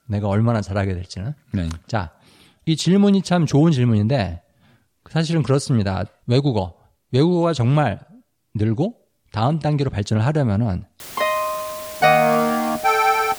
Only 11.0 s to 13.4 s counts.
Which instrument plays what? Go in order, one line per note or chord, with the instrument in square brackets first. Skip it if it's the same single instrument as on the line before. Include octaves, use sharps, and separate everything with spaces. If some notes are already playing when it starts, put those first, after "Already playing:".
[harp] D#5 C6
[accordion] D#3 A#3 [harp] D#5 F#5
[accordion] A4 G5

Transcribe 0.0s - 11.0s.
내가 얼마나 잘하게 될지는. 네. 자, 이 질문이 참 좋은 질문인데 사실은 그렇습니다. 외국어. 외국어가 정말 늘고 다음 단계로 발전을 하려면은